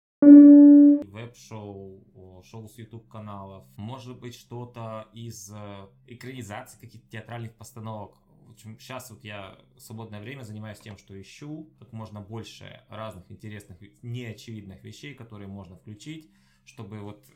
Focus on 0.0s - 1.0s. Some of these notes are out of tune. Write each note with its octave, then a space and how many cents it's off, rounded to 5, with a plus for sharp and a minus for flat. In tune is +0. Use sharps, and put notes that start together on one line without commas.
D4 -30